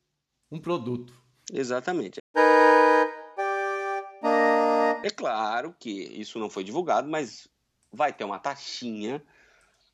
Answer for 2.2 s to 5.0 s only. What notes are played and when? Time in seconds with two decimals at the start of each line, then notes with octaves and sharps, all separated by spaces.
2.36 D#4 A#4 B4 G#5 A#5 G6
3.38 G4 D5 G5
4.23 A#3 D4 D#5 A#5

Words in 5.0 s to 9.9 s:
É claro que isso não foi divulgado, mas vai ter uma taxinha